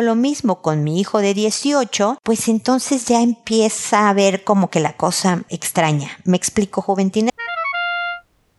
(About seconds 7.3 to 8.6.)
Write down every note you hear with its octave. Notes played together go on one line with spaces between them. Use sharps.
A#4
F5
E5
C#6
F5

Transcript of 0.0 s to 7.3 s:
lo mismo con mi hijo de 18, pues entonces ya empieza a ver como que la cosa extraña. Me explico, Juventina,